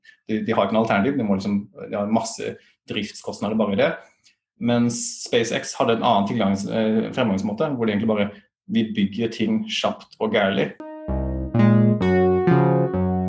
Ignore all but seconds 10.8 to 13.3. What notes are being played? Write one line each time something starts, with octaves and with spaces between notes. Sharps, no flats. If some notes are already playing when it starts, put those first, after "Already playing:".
Already playing: D#4
C2
A#2 G#3
F#2 F#4
C#3 F3
F#2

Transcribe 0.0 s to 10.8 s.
de, de, har ikke noe alternativ, de, liksom, de har masse driftskostnader bare i det. Mens SpaceX hadde en annen eh, fremgangsmåte, hvor de egentlig bare vi bygger ting kjapt og gærlig.